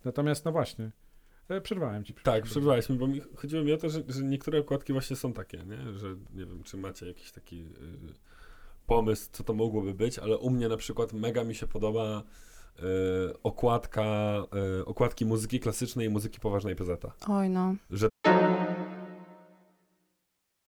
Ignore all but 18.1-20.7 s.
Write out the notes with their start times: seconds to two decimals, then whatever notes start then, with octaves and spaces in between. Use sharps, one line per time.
18.24 F3 F#3 D#4 A4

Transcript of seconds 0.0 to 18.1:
Natomiast, no właśnie, e, przerwałem ci. Tak, przerwałeś mi, bo mi, chodziło mi o to, że, że niektóre okładki właśnie są takie, nie? Że nie wiem, czy macie jakiś taki y, pomysł, co to mogłoby być, ale u mnie na przykład mega mi się podoba y, okładka, y, okładki muzyki klasycznej i muzyki poważnej PZ. Oj, no. Że